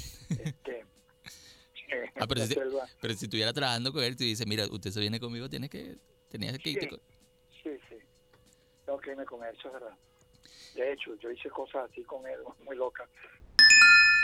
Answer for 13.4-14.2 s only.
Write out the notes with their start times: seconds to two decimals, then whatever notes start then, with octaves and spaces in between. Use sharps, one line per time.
13.59 A6
13.70 D#7
13.82 F6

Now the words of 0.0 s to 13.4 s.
este, Ah, pero, si, pero si estuviera trabajando con él, tú dices, mira, usted se viene conmigo, tiene que, tenía que irte sí, Sí, sí. tengo que irme con él, eso es verdad. De hecho, yo hice cosas así con él, muy locas,